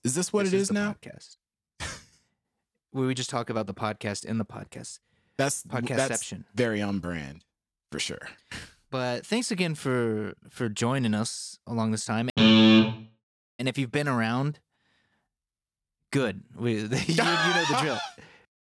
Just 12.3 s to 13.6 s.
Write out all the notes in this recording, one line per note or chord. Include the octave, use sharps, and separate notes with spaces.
A2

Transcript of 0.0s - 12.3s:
Is this what This it is, the now? Podcast. Where we just talk about the podcast in the podcast. That's that's Podcastception. very on brand for sure. But thanks again for for joining us along this time.